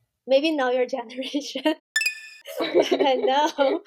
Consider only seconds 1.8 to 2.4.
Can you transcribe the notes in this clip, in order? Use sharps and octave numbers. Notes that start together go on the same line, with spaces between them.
A6 D#7 E7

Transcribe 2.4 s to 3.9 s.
I know.